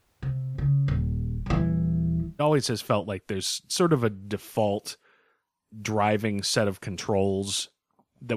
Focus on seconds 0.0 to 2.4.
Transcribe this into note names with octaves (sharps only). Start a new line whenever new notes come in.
C3
C#3
D#1
D#1 E3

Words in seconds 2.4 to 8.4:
always has felt like there's sort of a default driving set of controls that